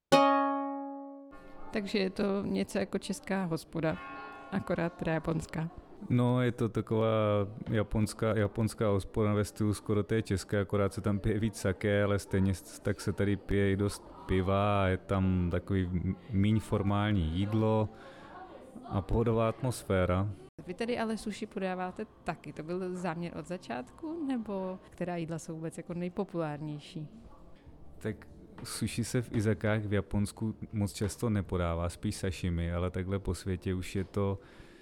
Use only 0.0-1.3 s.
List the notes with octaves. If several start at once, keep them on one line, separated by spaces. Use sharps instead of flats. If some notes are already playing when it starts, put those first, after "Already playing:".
C#4 D#5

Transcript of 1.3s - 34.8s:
Takže je to něco jako česká hospoda, akorát teda japonská. No, je to taková japonská, japonská hospoda ve stylu skoro té české, akorát se tam pije víc saké, ale stejně tak se tady pije i dost piva a je tam takový míň formální jídlo a pohodová atmosféra. Vy tedy ale sushi podáváte taky. To byl záměr od začátku, nebo která jídla jsou vůbec jako nejpopulárnější? Tak sushi se v izakách v Japonsku moc často nepodává, spíš sashimi, ale takhle po světě už je to